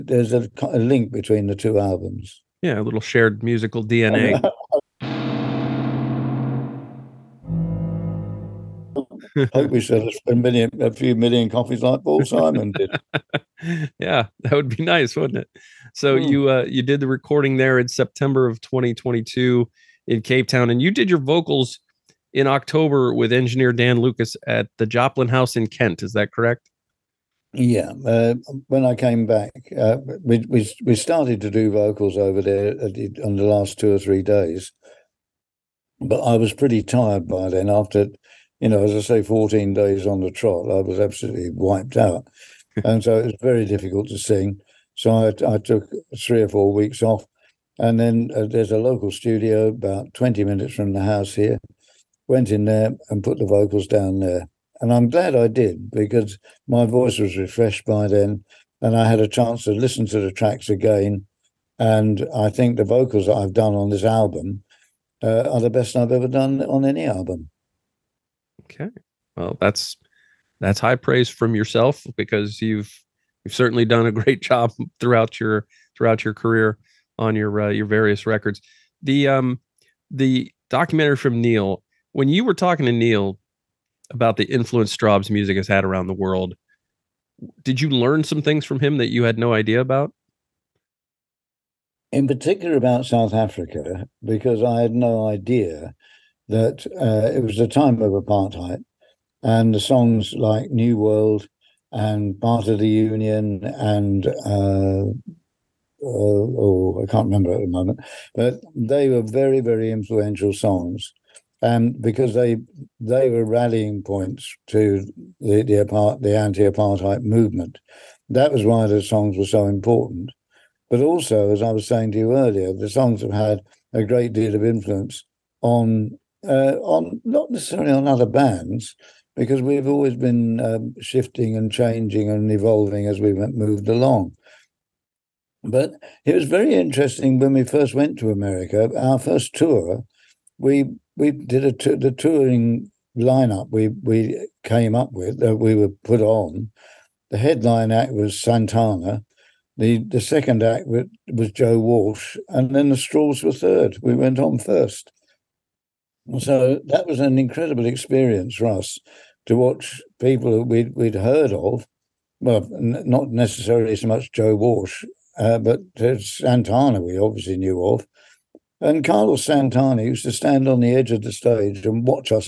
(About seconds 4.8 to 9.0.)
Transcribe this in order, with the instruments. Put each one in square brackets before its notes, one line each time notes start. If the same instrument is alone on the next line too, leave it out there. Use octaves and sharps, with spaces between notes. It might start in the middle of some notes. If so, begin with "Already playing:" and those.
[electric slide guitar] C3 A3 A#3 C#4 D#4 E4
[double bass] G#1 E3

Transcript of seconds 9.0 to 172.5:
I hope we spent million, a few million coffees like Paul Simon did. yeah, that would be nice, wouldn't it? So mm. you uh, you did the recording there in September of 2022 in Cape Town, and you did your vocals in October with engineer Dan Lucas at the Joplin House in Kent. Is that correct? Yeah, uh, when I came back, uh, we, we we started to do vocals over there the, on the last two or three days, but I was pretty tired by then. After, you know, as I say, fourteen days on the trot, I was absolutely wiped out, and so it was very difficult to sing. So I, I took three or four weeks off. And then uh, there's a local studio about 20 minutes from the house here. Went in there and put the vocals down there. And I'm glad I did because my voice was refreshed by then. And I had a chance to listen to the tracks again. And I think the vocals that I've done on this album uh, are the best I've ever done on any album. Okay. Well, that's that's high praise from yourself because you've you've certainly done a great job throughout your throughout your career on your uh, your various records. The um the documentary from Neil, when you were talking to Neil about the influence Strawbs music has had around the world, did you learn some things from him that you had no idea about? In particular about South Africa, because I had no idea that uh, it was the time of apartheid, and the songs like New World and part of the union and uh, uh, oh, I can't remember at the moment, but they were very, very influential songs, and because they they were rallying points to the the, apart, the anti-apartheid movement, That was why the songs were so important. But also, as I was saying to you earlier, the songs have had a great deal of influence on uh, on not necessarily on other bands, because we've always been um, shifting and changing and evolving as we moved along. But it was very interesting when we first went to America. Our first tour, we we did a t- the touring lineup we we came up with that we were put on. The headline act was Santana. The the second act was, was Joe Walsh, and then the Strawbs were third. We went on first. So that was an incredible experience for us to watch people that we'd, we'd heard of. Well, n- not necessarily so much Joe Walsh, uh, but Santana we obviously knew of. And Carlos Santana used to stand on the edge of the stage and watch us